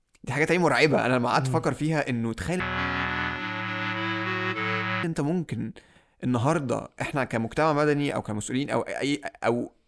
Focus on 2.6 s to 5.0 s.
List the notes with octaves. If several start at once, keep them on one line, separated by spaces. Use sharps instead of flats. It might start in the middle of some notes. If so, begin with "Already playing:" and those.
Already playing: E2 B2 F#3
C#4
D4
A2 F#3
D4
E4
F#4
A2 F#3 A4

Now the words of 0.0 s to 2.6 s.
دي حاجة تانية مرعبة أنا لما قعدت. أفكر فيها إنه تخيل